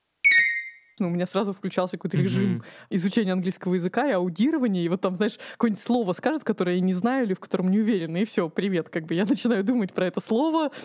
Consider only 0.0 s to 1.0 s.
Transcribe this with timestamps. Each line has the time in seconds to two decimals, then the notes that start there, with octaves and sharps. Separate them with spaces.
0.25 C#7
0.31 A#6
0.38 C7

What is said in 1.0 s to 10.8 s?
но у меня сразу включался какой-то режим mm-hmm. изучения английского языка и аудирования. И вот там, знаешь, какое-нибудь слово скажет, которое я не знаю или в котором не уверена. И все, привет. Как бы я начинаю думать про это слово,